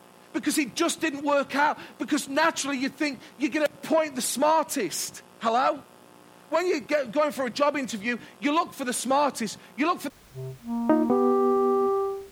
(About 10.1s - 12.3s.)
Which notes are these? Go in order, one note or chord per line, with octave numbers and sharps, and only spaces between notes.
C3
A#3
D#4 F4
B3 G4